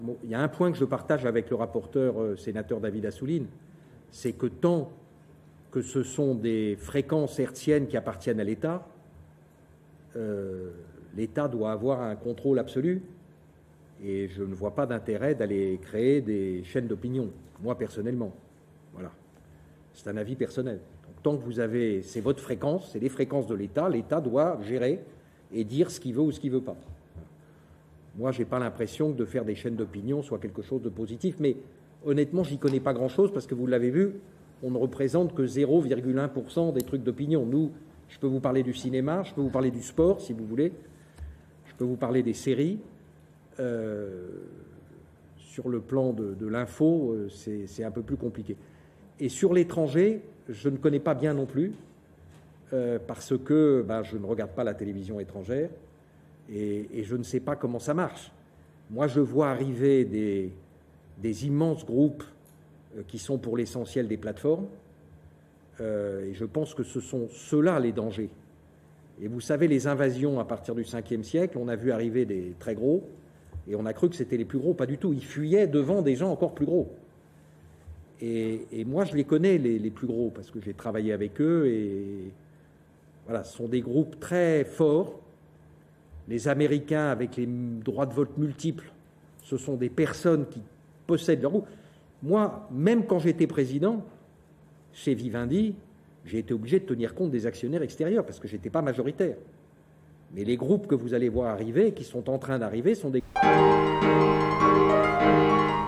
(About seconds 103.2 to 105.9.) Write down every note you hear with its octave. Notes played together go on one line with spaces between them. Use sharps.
G5
G#2 D#3 G3 G#5
C6
A#5
C6
A#5
G#2 D#3 G3 A#5
C6
C6
C6
G#2 D#3 G3 C#6
C6
D#5
F5
G#2 D#3 G3
C#6
C6
A#5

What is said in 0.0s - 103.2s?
il y a un point que je partage avec le rapporteur euh, sénateur David Assouline, c'est que tant que ce sont des fréquences hertziennes qui appartiennent à l'État, euh, l'État doit avoir un contrôle absolu. Et je ne vois pas d'intérêt d'aller créer des chaînes d'opinion, moi personnellement. Voilà. C'est un avis personnel. Donc, tant que vous avez, c'est votre fréquence, c'est les fréquences de l'État, l'État doit gérer et dire ce qu'il veut ou ce qu'il veut pas. Moi, je n'ai pas l'impression que de faire des chaînes d'opinion soit quelque chose de positif, mais honnêtement, j'y connais pas grand-chose parce que vous l'avez vu, on ne représente que 0,1% des trucs d'opinion. Nous, je peux vous parler du cinéma, je peux vous parler du sport, si vous voulez, je peux vous parler des séries. Euh, sur le plan de, de l'info, euh, c'est un peu plus compliqué. Et sur l'étranger, je ne connais pas bien non plus. Euh, parce que ben, je ne regarde pas la télévision étrangère et, je ne sais pas comment ça marche. Moi, je vois arriver des, immenses groupes euh, qui sont pour l'essentiel des plateformes euh, et je pense que ce sont ceux-là les dangers. Et vous savez, les invasions à partir du 5e siècle, on a vu arriver des très gros et on a cru que c'était les plus gros. Pas du tout. Ils fuyaient devant des gens encore plus gros. Et, et moi, je les connais, les, les plus gros, parce que j'ai travaillé avec eux et, voilà, ce sont des groupes très forts. Les Américains, avec les droits de vote multiples, ce sont des personnes qui possèdent leur groupe. Moi, même quand j'étais président, chez Vivendi, j'ai été obligé de tenir compte des actionnaires extérieurs parce que j'étais pas majoritaire. Mais les groupes que vous allez voir arriver, qui sont en train d'arriver, sont des